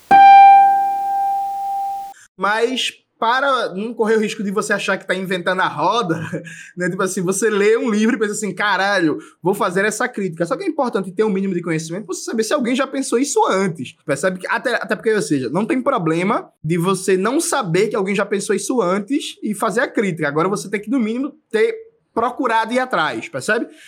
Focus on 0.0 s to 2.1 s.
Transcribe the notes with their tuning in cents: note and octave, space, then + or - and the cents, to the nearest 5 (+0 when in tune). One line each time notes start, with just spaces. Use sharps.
G5 +15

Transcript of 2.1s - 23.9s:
mas para não correr o risco de você achar que está inventando a roda, né? Tipo assim, você lê um livro e pensa assim, caralho, vou fazer essa crítica. Só que é importante ter um mínimo de conhecimento para você saber se alguém já pensou isso antes. Percebe que até, até porque, ou seja, não tem problema de você não saber que alguém já pensou isso antes e fazer a crítica. Agora você tem que, no mínimo, ter procurado ir atrás, percebe?